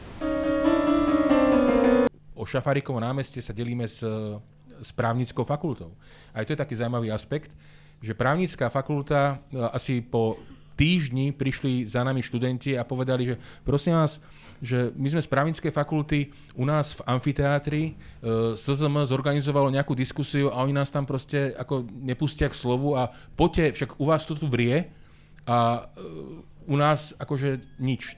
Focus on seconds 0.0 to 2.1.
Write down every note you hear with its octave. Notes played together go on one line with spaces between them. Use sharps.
C#4 D#4
C#4 D#4
D4 E4
D4 E4
C#4 D#4
C4 D4
B3 C#4
A#3 C4
B3 C#4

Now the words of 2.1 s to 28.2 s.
o Šafarikovo námestie sa delíme s, s právnickou fakultou. Aj to je taký zaujímavý aspekt, že právnická fakulta e, asi po týždni prišli za nami študenti a povedali, že prosím vás, že my sme z právnickej fakulty u nás v amfiteátri, e, SZM zorganizovalo nejakú diskusiu a oni nás tam proste ako nepustia k slovu a poďte, však u vás to tu vrie a e, u nás akože nič.